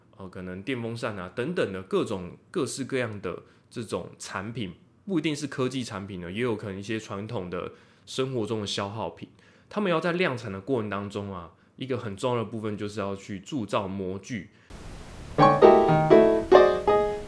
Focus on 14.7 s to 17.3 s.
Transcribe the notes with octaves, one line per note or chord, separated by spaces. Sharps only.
D3 C#5 G5 G#5 C#6
E4 F#4 G4 A4 A#4 D#5
D#3
A3 D#4 E4 F#4
F#4 G#4 C5 D5 D#5
G#4 D#5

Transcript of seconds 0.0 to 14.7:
呃，可能电风扇啊等等的各种各式各样的这种产品，不一定是科技产品呢，也有可能一些传统的生活中的消耗品。他们要在量产的过程当中啊，一个很重要的部分就是要去铸造模具，